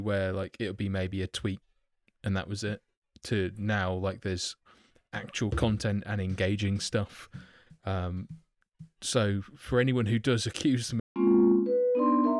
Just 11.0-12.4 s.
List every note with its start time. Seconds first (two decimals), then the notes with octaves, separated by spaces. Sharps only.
11.16 G#3 A#3 C4 C#4 F4
11.66 B4
11.95 B3 D4 D#4 D5 C6
12.24 A#4 E5 A#5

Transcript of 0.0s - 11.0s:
where like it would be maybe a tweet and that was it to now like there's actual content and engaging stuff um so for anyone who does accuse them